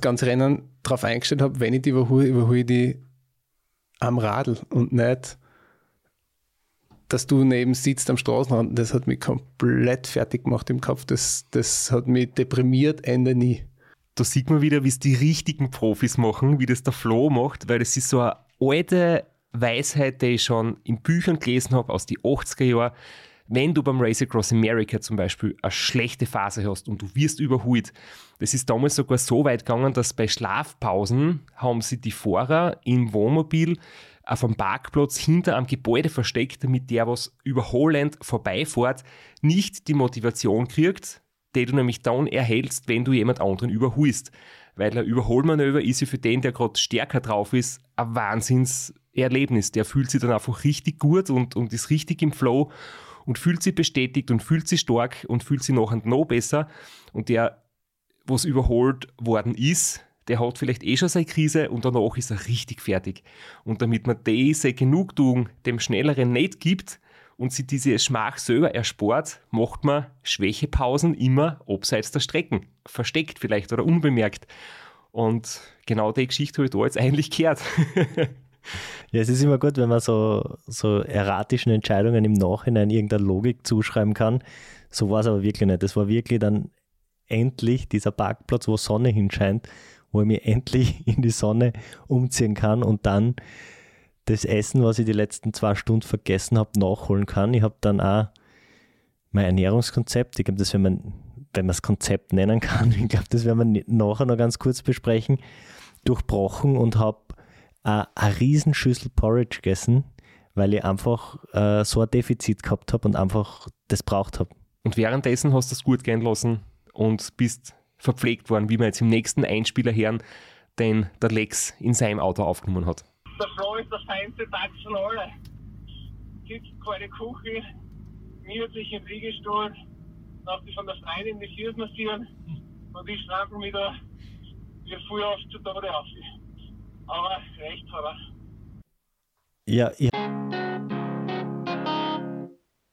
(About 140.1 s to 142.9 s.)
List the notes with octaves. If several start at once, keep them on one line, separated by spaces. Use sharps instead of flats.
C#3 G#3 G#4
F#4
C#3 F3 G#3
F#4
C#3 F3 G#3 F4
D#4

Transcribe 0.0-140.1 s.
ganze Rennen darauf eingestellt habe, wenn ich die überhole, überhole ich die am Radl und nicht, dass du neben sitzt am Straßenrand. Das hat mich komplett fertig gemacht im Kopf. Das, das hat mich deprimiert, Ende nie da sieht man wieder, wie es die richtigen Profis machen, wie das der Flo macht, weil das ist so eine alte Weisheit, die ich schon in Büchern gelesen habe aus den 80er Jahren. Wenn du beim Race Across America zum Beispiel eine schlechte Phase hast und du wirst überholt, das ist damals sogar so weit gegangen, dass bei Schlafpausen haben sie die Fahrer im Wohnmobil auf dem Parkplatz hinter einem Gebäude versteckt, damit der, was überholend vorbeifährt, nicht die Motivation kriegt, die du nämlich dann erhältst, wenn du jemand anderen überholst. Weil ein Überholmanöver ist ja für den, der gerade stärker drauf ist, ein Wahnsinnserlebnis. Der fühlt sich dann einfach richtig gut und, und ist richtig im Flow und fühlt sich bestätigt und fühlt sich stark und fühlt sich nachher noch besser. Und der, was überholt worden ist, der hat vielleicht eh schon seine Krise und danach ist er richtig fertig. Und damit man diese Genugtuung dem Schnelleren nicht gibt, und sie diese Schmach selber erspart, macht man Schwächepausen immer abseits der Strecken. Versteckt vielleicht oder unbemerkt. Und genau die Geschichte habe ich da jetzt eigentlich gehört. ja, es ist immer gut, wenn man so, so erratischen Entscheidungen im Nachhinein irgendeine Logik zuschreiben kann. So war es aber wirklich nicht. Das war wirklich dann endlich dieser Parkplatz, wo Sonne hinscheint, wo ich mich endlich in die Sonne umziehen kann und dann das Essen, was ich die letzten zwei Stunden vergessen habe, nachholen kann. Ich habe dann auch mein Ernährungskonzept, ich glaube, das wenn man, wenn man es Konzept nennen kann, ich glaube, das werden wir nachher noch ganz kurz besprechen, durchbrochen und habe äh, eine Riesenschüssel Porridge gegessen, weil ich einfach äh, so ein Defizit gehabt habe und einfach das braucht habe. Und währenddessen hast du es gut gehen lassen und bist verpflegt worden, wie wir jetzt im nächsten Einspieler hören, den der Lex in seinem Auto aufgenommen hat der Flo ist der feinste Tag von alle. Sitzt keine Küche, gemütlich im Liegestuhl, nach von der Freundin die Füße massieren und ich strampel mich da wie früher oft zu Tode auf. Aber recht hat er. Ja, ich